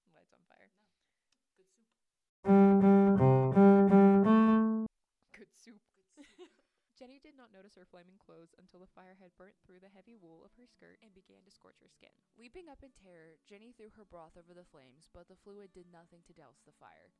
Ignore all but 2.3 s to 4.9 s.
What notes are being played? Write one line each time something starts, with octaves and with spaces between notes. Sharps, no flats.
G3
G3
C3
G3
G3
A3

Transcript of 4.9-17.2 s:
Good soup. Good soup. Jenny did not notice her flaming clothes until the fire had burnt through the heavy wool of her skirt and began to scorch her skin. Leaping up in terror, Jenny threw her broth over the flames, but the fluid did nothing to douse the fire.